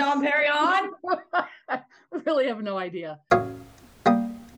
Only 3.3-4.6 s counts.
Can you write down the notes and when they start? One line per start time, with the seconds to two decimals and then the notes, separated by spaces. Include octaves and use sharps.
3.31 A1 F#2 C#5 F5 D#6
4.06 G3 A#3 D#6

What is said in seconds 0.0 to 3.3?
Dom Perignon? I really have no idea.